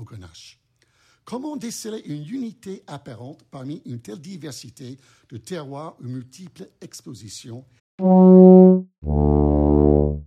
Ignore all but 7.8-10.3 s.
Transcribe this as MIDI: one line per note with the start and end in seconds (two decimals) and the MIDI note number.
8.01 8.75 54
9.05 10.17 38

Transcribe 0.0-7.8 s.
grenache. Comment déceler une unité apparente parmi une telle diversité de terroirs ou multiples expositions